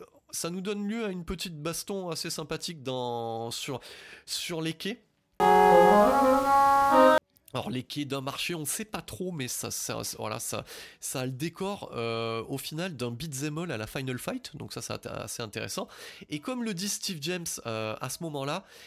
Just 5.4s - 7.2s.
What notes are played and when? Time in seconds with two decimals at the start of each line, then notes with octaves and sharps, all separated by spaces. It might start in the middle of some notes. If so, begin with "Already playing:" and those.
Already playing: F#3 G#4
5.68 F3
5.79 F#3
5.89 G#3
5.99 A#3
6.04 C4
6.09 C#4
6.20 C4
6.29 C#4
6.40 C#4
6.91 C4 D#4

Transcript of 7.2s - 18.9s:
Alors les quais d'un marché, on sait pas trop, mais ça, ça, ça a le décor euh, au final d'un beat'em all à la Final Fight, donc ça c'est assez intéressant. Et comme le dit Steve James euh, à ce moment-là,